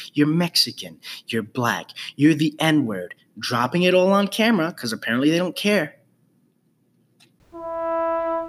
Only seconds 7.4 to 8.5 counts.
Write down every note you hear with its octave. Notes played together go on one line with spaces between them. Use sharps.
E4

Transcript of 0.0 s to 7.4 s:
You're Mexican. You're black. You're the N word. Dropping it all on camera because apparently they don't care.